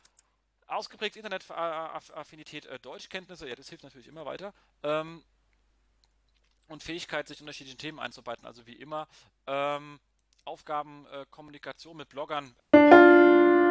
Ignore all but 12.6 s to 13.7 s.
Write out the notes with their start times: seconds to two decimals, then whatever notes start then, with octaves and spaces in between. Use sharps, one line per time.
12.73 D4
12.91 F4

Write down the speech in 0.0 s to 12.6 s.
ausgeprägt Internetaffinität, äh, Deutschkenntnisse, ja, das hilft natürlich immer weiter. Ähm, und Fähigkeit, sich unterschiedlichen Themen einzuarbeiten. Also wie immer, ähm, Aufgaben, äh, Kommunikation mit Bloggern.